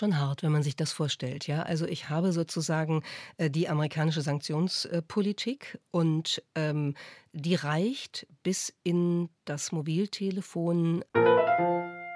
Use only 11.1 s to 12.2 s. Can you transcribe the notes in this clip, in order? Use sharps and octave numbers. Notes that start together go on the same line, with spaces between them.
A#2 F3 A#4
B4
E5
F5
F3